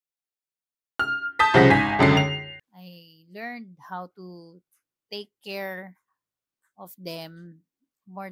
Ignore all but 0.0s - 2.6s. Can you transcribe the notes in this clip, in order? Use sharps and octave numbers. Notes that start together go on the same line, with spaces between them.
F6
A5 D#6 G6 B6
C2 C#3 F3 F#5 A#6 B6
G#1 G#5 B6
C#2 F#2 D3 C7
F7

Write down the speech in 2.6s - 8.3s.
I learned how to take care of them more